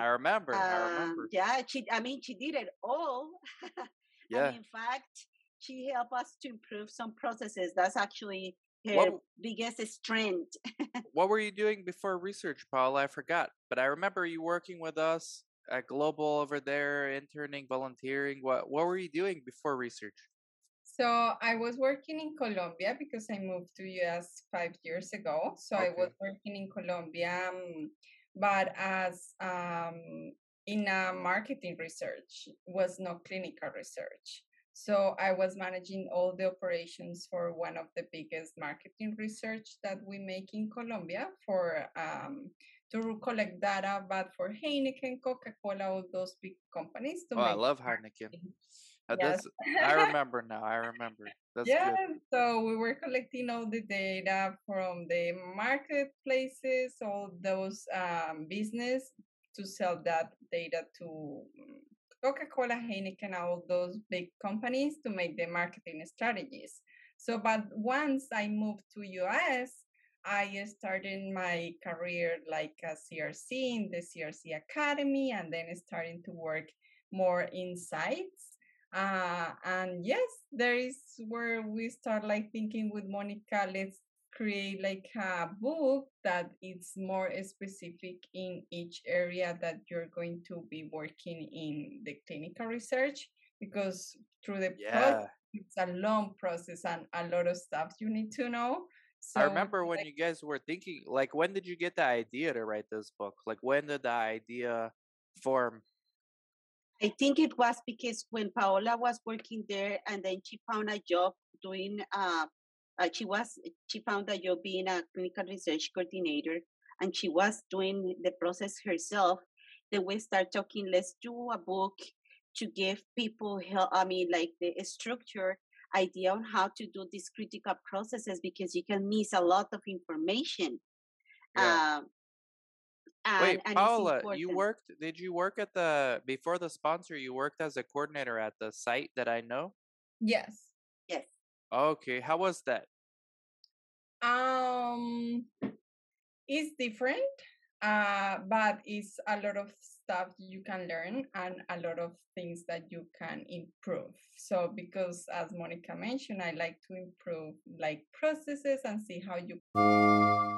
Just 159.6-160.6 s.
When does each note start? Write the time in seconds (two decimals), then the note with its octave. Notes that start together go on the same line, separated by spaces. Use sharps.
159.76 G#2 F5 D6